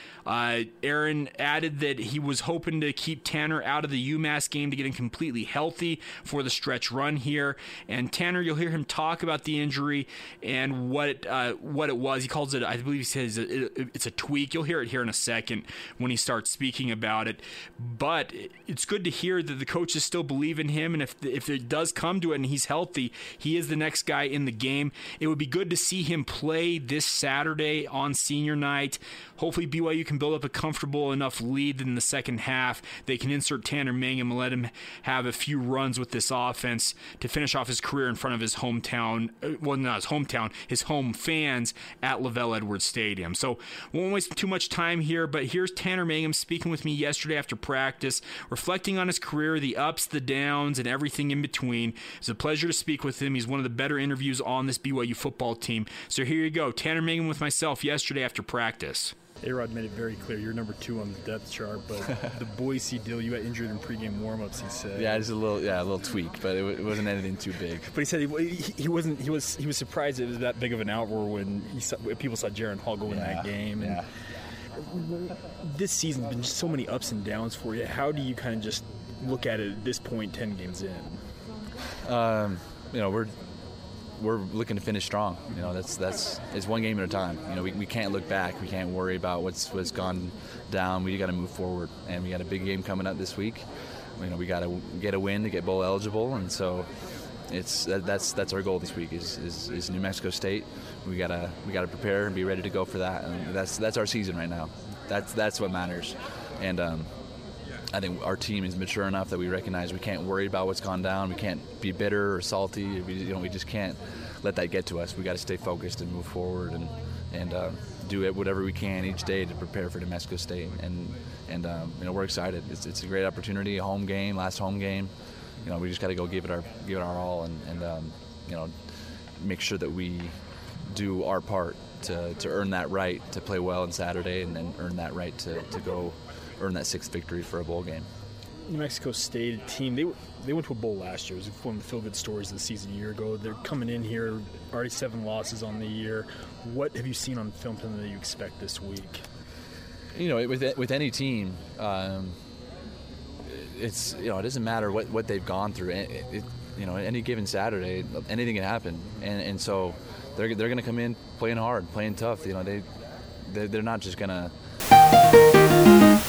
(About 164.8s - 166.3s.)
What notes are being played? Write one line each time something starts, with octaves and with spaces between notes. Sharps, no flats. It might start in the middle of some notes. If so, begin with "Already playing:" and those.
D#3 G5
F5
D#3
A#4
D#3 G4
F4
G#3 F4
D#4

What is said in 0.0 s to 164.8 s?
Uh, Aaron added that he was hoping to keep Tanner out of the UMass game to get him completely healthy for the stretch run here. And Tanner, you'll hear him talk about the injury and what it, uh, what it was. He calls it, I believe he says it's a tweak. You'll hear it here in a second when he starts speaking about it. But it's good to hear that the coaches still believe in him, and if if it does come to it and he's healthy, he is the next guy in the game. It would be good to see him play this Saturday on senior night. Hopefully, BYU can build up a comfortable enough lead in the second half. They can insert Tanner Mangum and let him have a few runs with this offense to finish off his career in front of his hometown, uh, well, not his hometown, his home fans at LaVell Edwards Stadium. So, won't waste too much time here, but here's Tanner Mangum speaking with me yesterday after practice, reflecting on his career, the ups, the downs, and everything in between. It's a pleasure to speak with him. He's one of the better interviews on this BYU football team. So, here you go Tanner Mangum with myself yesterday after practice. A-Rod made it very clear you're number two on the depth chart, but the Boise deal, you got injured in pregame warmups. He said, "Yeah, just a little, yeah, a little tweak, but it, it wasn't anything too big." But he said he, he, wasn't. He was he was surprised it was that big of an outroar when he saw, people saw Jaren Hall go in yeah, that game. And yeah. This season's been just so many ups and downs for you. How do you kind of just look at it at this point, ten games in? Um, you know, we're we're looking to finish strong. You know, that's that's it's one game at a time. You know, we, we can't look back. We can't worry about what's what's gone down. We got to move forward, and we got a big game coming up this week. You know, we got to get a win to get bowl eligible, and so it's that, that's that's our goal this week is, is, is New Mexico State. We gotta we gotta prepare and be ready to go for that, and that's that's our season right now. That's that's what matters, and. Um, I think our team is mature enough that we recognize we can't worry about what's gone down. We can't be bitter or salty. We, you know, we just can't let that get to us. We got to stay focused and move forward and and uh, do it whatever we can each day to prepare for New State. And and um, you know we're excited. It's, it's a great opportunity, a home game, last home game. You know we just got to go give it our give it our all and and um, you know make sure that we do our part to, to earn that right to play well on Saturday and then earn that right to, to go earn that sixth victory for a bowl game. New Mexico State team they they went to a bowl last year. It was one of the feel good stories of the season a year ago. They're coming in here already seven losses on the year. What have you seen on film film that you expect this week? You know, with with any team, um, it's you know it doesn't matter what, what they've gone through. It, it, you know, any given Saturday, anything can happen, and and so they're they're going to come in playing hard, playing tough. You know, they they're not just going to